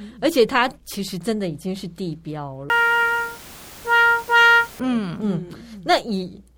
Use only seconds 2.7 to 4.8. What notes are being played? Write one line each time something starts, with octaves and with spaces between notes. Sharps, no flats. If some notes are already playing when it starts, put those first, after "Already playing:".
Already playing: A#4
A#4
A#4